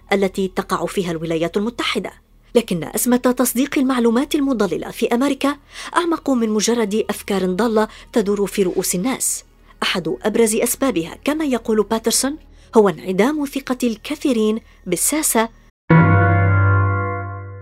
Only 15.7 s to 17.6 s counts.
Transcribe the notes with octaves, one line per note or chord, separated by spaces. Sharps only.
G2 E3 F4 B4 C#5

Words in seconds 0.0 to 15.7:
التي تقع فيها الولايات المتحدة. لكن أزمة تصديق المعلومات المضللة في أمريكا أعمق من مجرد أفكار ضالة تدور في رؤوس الناس. أحد أبرز أسبابها كما يقول باترسون هو انعدام ثقة الكثيرين بالساسة